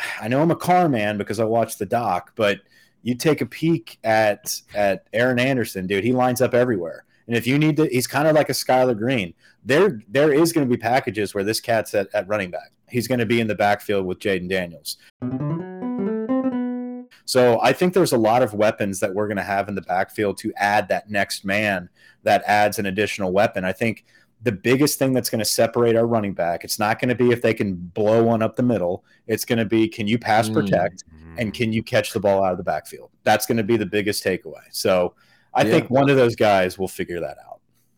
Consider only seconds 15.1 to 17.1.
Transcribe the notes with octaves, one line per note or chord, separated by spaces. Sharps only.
B2
C3
D3
E3
F#3
B3
G3
A3
C4
C4
B3